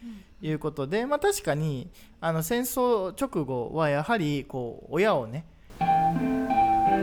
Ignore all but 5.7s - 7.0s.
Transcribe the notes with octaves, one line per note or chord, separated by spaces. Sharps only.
E3 G5
A3 C4
A2 G5
E3 G3